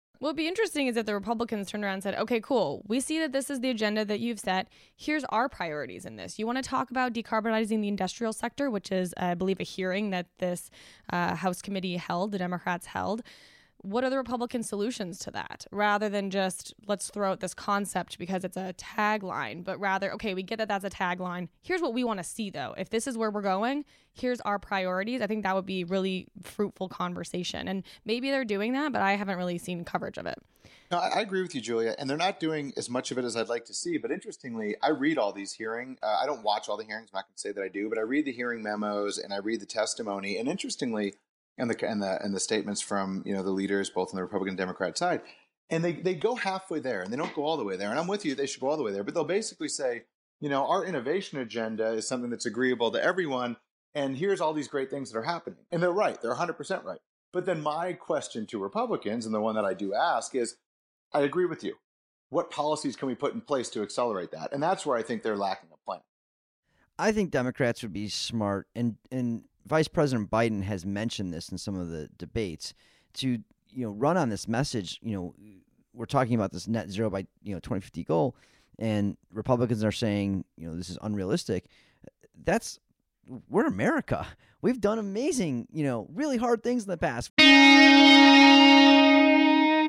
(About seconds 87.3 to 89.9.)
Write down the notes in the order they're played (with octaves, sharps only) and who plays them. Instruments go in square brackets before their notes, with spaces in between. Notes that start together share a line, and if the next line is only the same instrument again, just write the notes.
[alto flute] C#4 [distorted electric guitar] D#4